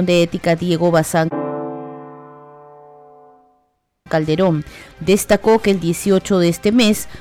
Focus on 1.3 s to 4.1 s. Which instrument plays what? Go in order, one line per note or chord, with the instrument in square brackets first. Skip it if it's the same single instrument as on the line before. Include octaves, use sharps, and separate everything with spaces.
[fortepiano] D3 E3 C4 D4